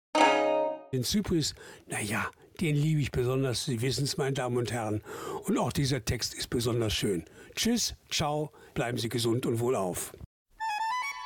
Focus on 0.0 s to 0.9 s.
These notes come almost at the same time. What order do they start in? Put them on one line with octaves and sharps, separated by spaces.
D#4 F#3 C#3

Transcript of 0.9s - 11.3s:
den Zypris. Naja, den liebe ich besonders. Sie wissen es, meine Damen und Herren. Und auch dieser Text ist besonders schön. Tschüss, ciao, bleiben Sie gesund und wohlauf.